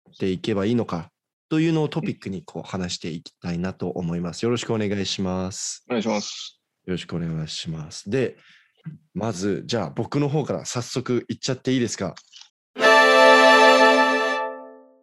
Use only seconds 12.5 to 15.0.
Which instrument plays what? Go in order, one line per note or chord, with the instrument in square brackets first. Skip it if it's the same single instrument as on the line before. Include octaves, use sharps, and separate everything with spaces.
[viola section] C4 A4 D5 E5 A5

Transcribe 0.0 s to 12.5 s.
ていけばいいのか、というのをトピックにこう話していきたいなと思います。よろしくお願いします。お願いします。よろしくお願いします。で、まず、じゃあ僕の方から早速言っちゃっていいですか？